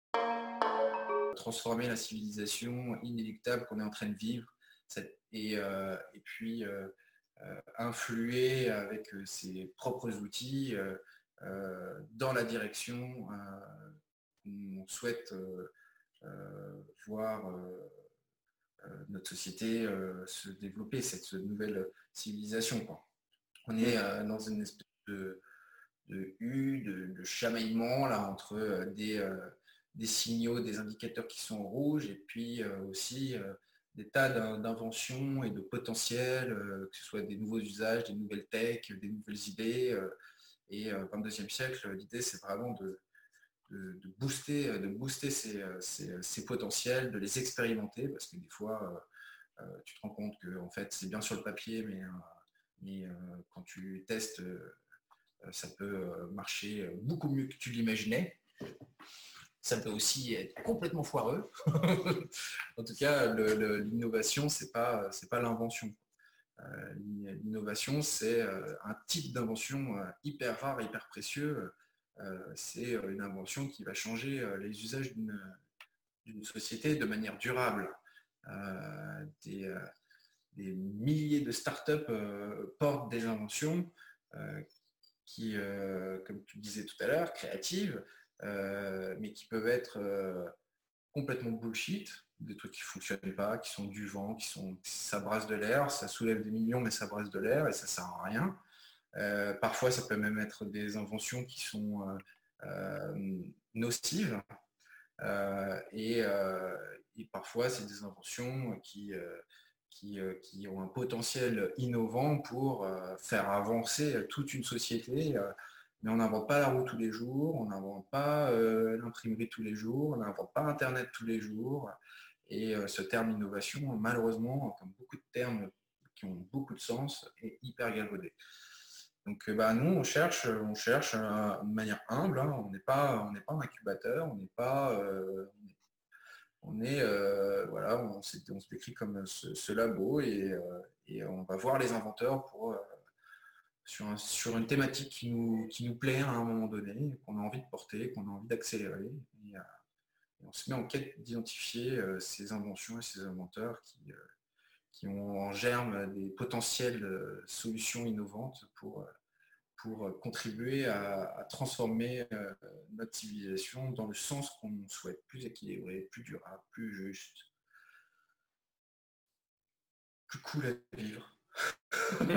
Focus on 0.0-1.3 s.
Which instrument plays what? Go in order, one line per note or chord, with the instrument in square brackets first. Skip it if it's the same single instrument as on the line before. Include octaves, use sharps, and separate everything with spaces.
[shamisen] A#3 [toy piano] C#5
[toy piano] A#5
F#5
[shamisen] A3 [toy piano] A4
[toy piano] C#5
A#5
G#4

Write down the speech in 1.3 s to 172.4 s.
transformer la civilisation inéluctable qu'on est en train de vivre. Et, et puis influer avec ses propres outils dans la direction qu'on souhaite voir notre société se développer, cette nouvelle civilisation. On est dans une espèce de, U, de, chamaillement là, entre des, signaux, des indicateurs qui sont rouges et puis aussi des tas d'inventions et de potentiels, que ce soit des nouveaux usages, des nouvelles techs, des nouvelles idées. Et au 22e siècle, l'idée c'est vraiment de, de, booster, de booster ces, potentiels, de les expérimenter, parce que des fois, euh, euh, tu te rends compte que en fait, c'est bien sur le papier, mais, euh, quand tu testes, ça peut marcher beaucoup mieux que tu l'imaginais. Ça peut aussi être complètement foireux. en tout cas, l'innovation, ce n'est pas, pas l'invention. L'innovation, c'est un type d'invention hyper rare, hyper précieux, euh, c'est euh, une invention qui va changer euh, les usages d'une société de manière durable. Des, milliers de startups portent des inventions qui, comme tu disais tout à l'heure, créatives, mais qui peuvent être complètement bullshit, des trucs qui ne fonctionnent pas, qui sont du vent, qui sont, ça brasse de l'air, ça soulève des millions, mais ça brasse de l'air et ça sert à rien. Euh, parfois, ça peut même être des inventions qui sont euh, euh, nocives. Et, parfois, c'est des inventions qui, qui, ont un potentiel innovant pour faire avancer toute une société. mais on n'invente pas la roue tous les jours, on n'invente pas l'imprimerie tous les jours, on n'invente pas Internet tous les jours. Et ce terme innovation, malheureusement, comme beaucoup de termes qui ont beaucoup de sens, est hyper galvaudé. Donc euh, bah, nous, on cherche, on cherche euh, de manière humble, hein. on n'est pas, on pas un incubateur, on n'est pas. Euh, on est voilà, on, se décrit comme ce, labo et, on va voir les inventeurs pour sur, une thématique qui nous, qui nous plaît à un moment donné, qu'on a envie de porter, qu'on a envie d'accélérer. Et, on se met en quête d'identifier ces inventions et ces inventeurs qui, qui ont en germe des potentielles euh, solutions innovantes pour, euh, pour euh, contribuer à, transformer notre civilisation dans le sens qu'on souhaite, plus équilibré, plus durable, plus juste, plus cool à vivre.